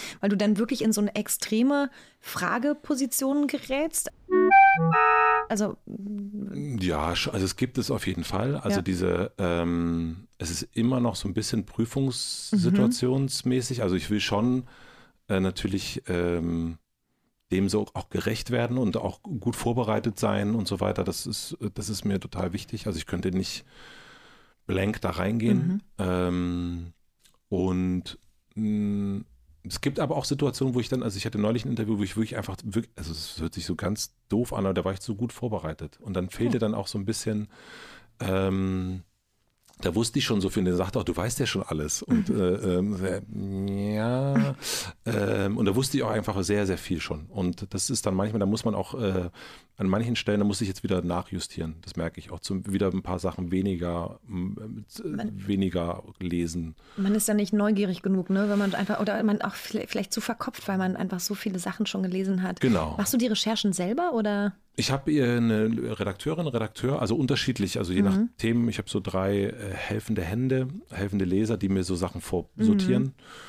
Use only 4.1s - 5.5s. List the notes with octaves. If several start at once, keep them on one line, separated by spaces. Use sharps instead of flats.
A3 D#4 F#4
G5
E3
A4 F#5 G#5 A#5 D#6 E6